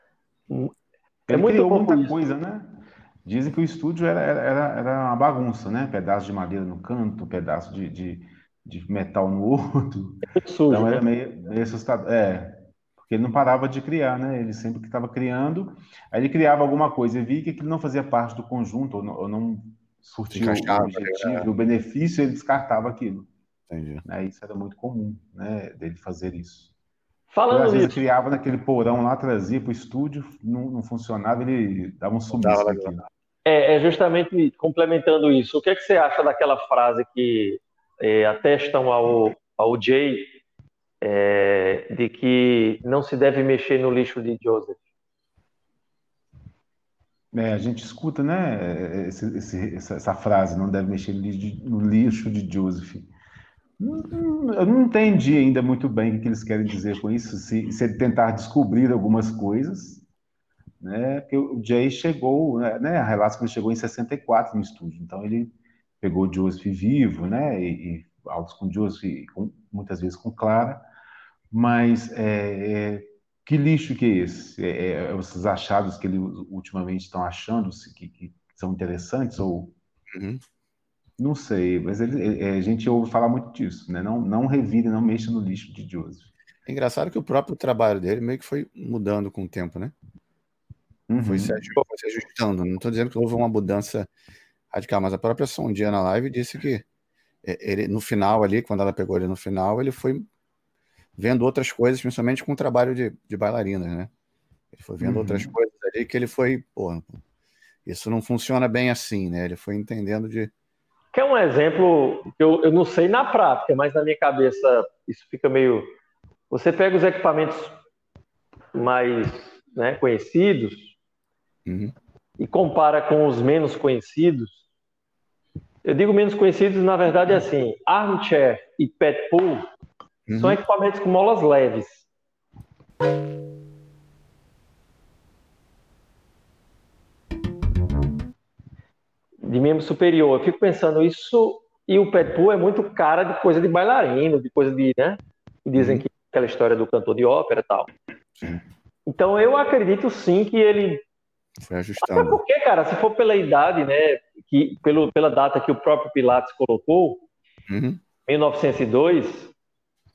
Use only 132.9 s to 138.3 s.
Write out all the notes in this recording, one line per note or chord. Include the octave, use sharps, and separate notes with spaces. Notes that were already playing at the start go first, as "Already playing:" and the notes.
D3 D#4 G#4 B4 C#5 F5
E4
F3
E1
F2
C#2
D2
B3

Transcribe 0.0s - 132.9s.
É Ele muito muita isso. coisa, né? Dizem que o estúdio era, era, era uma bagunça, né? Pedaço de madeira no canto, pedaço de, de de metal no outro. É sujo, então era né? meio, meio assustador. É, porque ele não parava de criar, né? Ele sempre que estava criando, aí ele criava alguma coisa e via que aquilo não fazia parte do conjunto, ou não, ou não surtia o objetivo, é. o benefício, ele descartava aquilo. Entendi. Né? Isso era muito comum, né? Dele fazer isso. Falando às vezes criava naquele porão lá, trazia para o estúdio, não, não, funcionava, ele dava um sumiço É, é justamente complementando isso. O que, é que você acha daquela frase que é, atestam ao, ao Jay é, de que não se deve mexer no lixo de Joseph. É, a gente escuta, né, esse, esse, essa, frase, não deve mexer no lixo de Joseph. Eu não entendi ainda muito bem o que eles querem dizer com isso, se, se ele tentar descobrir algumas coisas, né, porque o Jay chegou, né, né a relato que ele chegou em 64 no estúdio, então ele pegou Joseph vivo, né, e, e autos com Joseph, com, muitas vezes com Clara, mas é, é, que lixo que é esse? É, é, esses achados que eles ultimamente estão achando que, que são interessantes ou uhum. Não sei, mas ele, é, a gente ouve falar muito disso, né? Não, não revire, não mexa no lixo de Joseph. É engraçado que o próprio trabalho dele meio que foi mudando com o tempo, né? Uhum. Foi, se ajustando, foi se ajustando. Não estou dizendo que houve uma mudança radical, mas a própria Sondia na live disse que é, ele, no final ali, quando ela pegou ele no final, ele foi vendo outras coisas, principalmente com o trabalho de, de bailarinas, né? Ele foi vendo uhum. outras coisas ali que ele foi, pô, isso não funciona bem assim, né? Ele foi entendendo de. Que é um exemplo que eu, eu não sei na prática, mas na minha cabeça isso fica meio. Você pega os equipamentos mais né, conhecidos uhum. e compara com os menos conhecidos, eu digo menos conhecidos, na verdade, é assim: armchair e pet pool uhum. são equipamentos com molas leves,